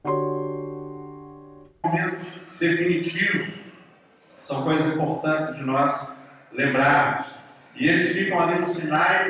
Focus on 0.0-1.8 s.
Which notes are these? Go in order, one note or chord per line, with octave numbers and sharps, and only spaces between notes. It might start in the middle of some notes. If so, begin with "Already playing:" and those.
D3 F#4 G4 C#5 C6